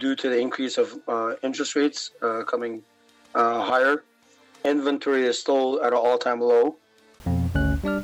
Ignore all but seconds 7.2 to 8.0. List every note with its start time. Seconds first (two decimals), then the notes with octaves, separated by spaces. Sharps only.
7.26 F2 B2
7.55 G#1 D2 C#4 F#6
7.84 G3 D4 D5 F6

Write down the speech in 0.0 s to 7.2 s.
due to the increase of uh, interest rates uh, coming uh, higher. Inventory is still at an all-time low